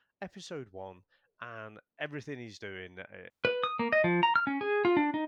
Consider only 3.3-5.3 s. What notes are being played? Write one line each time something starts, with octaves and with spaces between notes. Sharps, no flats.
B4
D#6
A#3
D#5
F3
A#5
F6
C#4
G#4
F4
D4
D#4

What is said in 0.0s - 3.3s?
episode one, and everything he's doing. Uh,